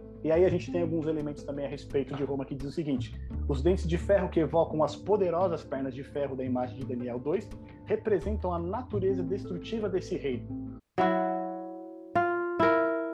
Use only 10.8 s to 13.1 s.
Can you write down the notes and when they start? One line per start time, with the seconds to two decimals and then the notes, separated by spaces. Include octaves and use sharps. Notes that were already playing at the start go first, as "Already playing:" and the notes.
10.98 F#3 E4 F#4
12.15 F4
12.60 E4 A#4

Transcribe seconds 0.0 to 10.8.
E aí a gente tem alguns elementos também a respeito de Roma que diz o seguinte: os dentes de ferro que evocam as poderosas pernas de ferro da imagem de Daniel 2 representam a natureza destrutiva desse reino.